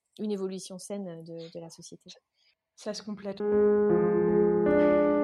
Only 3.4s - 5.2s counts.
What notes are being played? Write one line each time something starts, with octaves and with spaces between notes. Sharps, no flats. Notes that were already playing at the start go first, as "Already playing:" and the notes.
Already playing: G#3
G#3
F3
G#3
D4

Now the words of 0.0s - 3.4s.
une évolution saine de, la société. Ça se complète